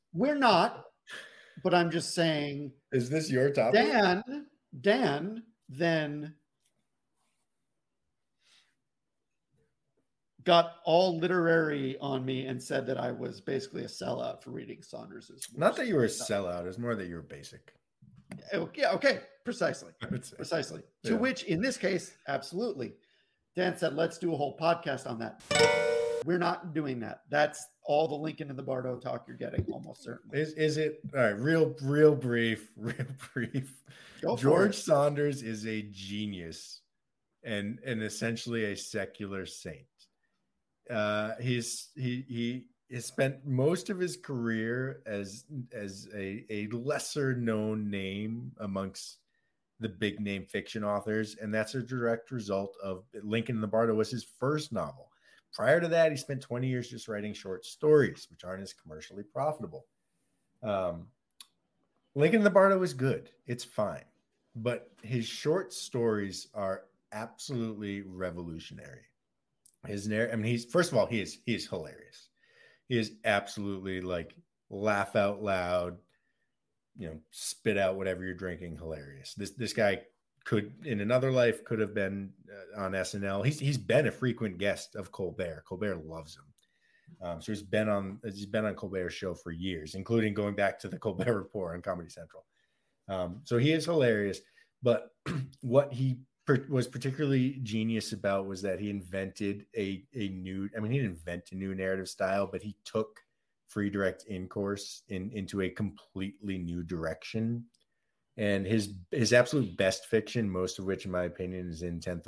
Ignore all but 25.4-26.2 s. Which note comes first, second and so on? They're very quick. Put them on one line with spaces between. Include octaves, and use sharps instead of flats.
D5 F#5 A#4 B4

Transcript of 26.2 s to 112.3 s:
We're not doing that. That's all the Lincoln in the Bardo talk you're getting, almost certainly. Is is it all right? Real, real brief, real brief. Go George. Saunders is a genius and and essentially a secular saint. Uh, he's he he has spent most of his career as as a, a lesser known name amongst the big name fiction authors, and that's a direct result of Lincoln in the Bardo was his first novel. Prior to that, he spent 20 years just writing short stories, which aren't as commercially profitable. Um, Lincoln in the Bardo is good. It's fine. But his short stories are absolutely revolutionary. His narr- I mean, he's first of all, he is he is hilarious. Is absolutely like laugh out loud, you know, spit out whatever you're drinking, hilarious. This this guy could in another life could have been uh, on SNL. He's he's been a frequent guest of Colbert. Colbert loves him. Um, so he's been on he's been on Colbert's show for years, including going back to the Colbert Report on Comedy Central. Um, so he is hilarious. But what he per- was particularly genius about was that he invented a a new. I mean, he didn't invent a new narrative style, but he took free indirect discourse in into a completely new direction. And his his absolute best fiction, most of which, in my opinion, is in Tenth